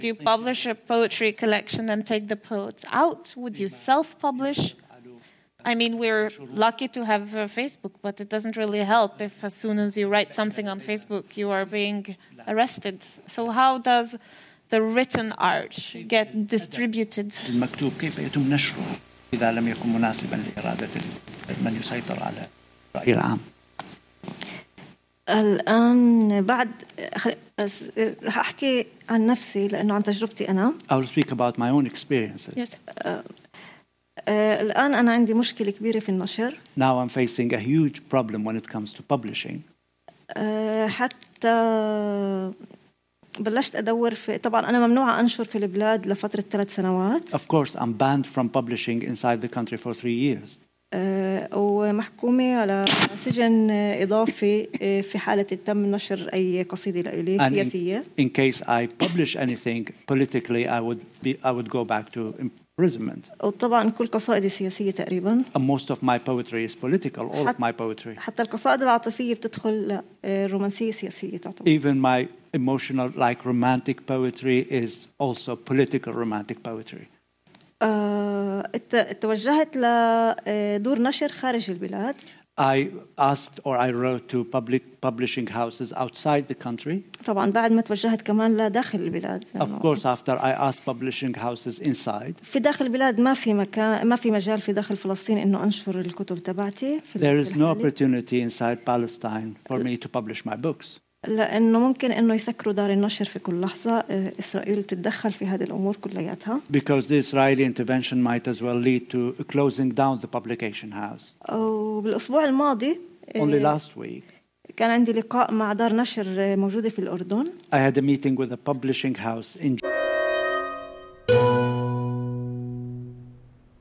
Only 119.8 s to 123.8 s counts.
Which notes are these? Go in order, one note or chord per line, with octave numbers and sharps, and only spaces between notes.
C#4 E4 F#4 C5 D#5
B2 B4